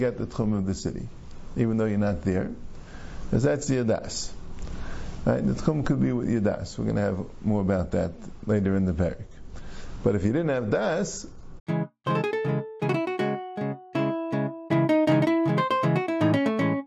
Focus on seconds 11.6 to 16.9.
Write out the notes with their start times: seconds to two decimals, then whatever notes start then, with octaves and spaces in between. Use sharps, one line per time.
11.68 C#3 E3 G#3
12.06 C#3 E3 G#3 C5
12.15 A4
12.24 G#4
12.33 A4
12.45 C#3 E3 G#3
12.82 C#3 E3 G#3 G#4
12.89 F#4
12.94 E4
13.07 F#4
13.19 C#3 G#3 F#4
13.57 C#3 G#3
13.95 C#3 G#3 E4
14.32 C#3 G#3
14.70 C#3 E3 G#3 E4
14.89 D#4
15.07 C#3 E3 G#3 D#4
15.22 D#4
15.27 E4
15.45 C#3 E3 G#3
15.58 C5
15.71 C5
15.83 C#3 E3 G#3
15.96 F#4
16.08 E4
16.21 A2 E3 G#3 D#4
16.34 C#4
16.46 A3
16.59 A2 E3 G#3 C#4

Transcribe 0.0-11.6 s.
get the tchum of the city, even though you're not there, because that's the yadas. Right? The tchum could be with yadas. We're going to have more about that later in the parak. But if you didn't have das,